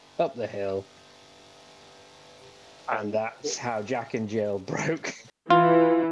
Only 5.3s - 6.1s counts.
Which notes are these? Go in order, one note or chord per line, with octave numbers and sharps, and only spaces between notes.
E3 F4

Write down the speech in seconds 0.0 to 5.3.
up the hill, and that's how Jack and Jill broke